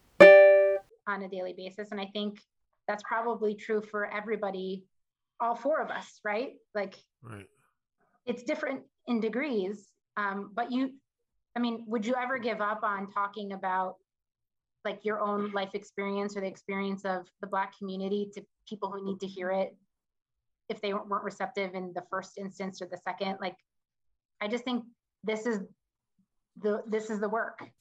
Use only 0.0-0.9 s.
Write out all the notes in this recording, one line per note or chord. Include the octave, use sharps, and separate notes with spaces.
G4 D5